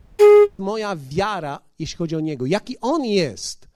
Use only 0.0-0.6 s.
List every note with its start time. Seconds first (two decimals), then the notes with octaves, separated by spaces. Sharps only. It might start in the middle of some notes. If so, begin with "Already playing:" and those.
0.19 G#4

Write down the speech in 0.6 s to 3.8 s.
moja wiara, jeśli chodzi o Niego, jaki On jest,